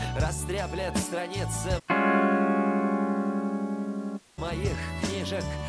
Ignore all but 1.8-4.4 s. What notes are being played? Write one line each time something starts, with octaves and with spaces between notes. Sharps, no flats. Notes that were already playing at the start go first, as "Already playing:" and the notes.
G3 G#3 C#4 F4 F#4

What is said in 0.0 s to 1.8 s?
Растреплет страницы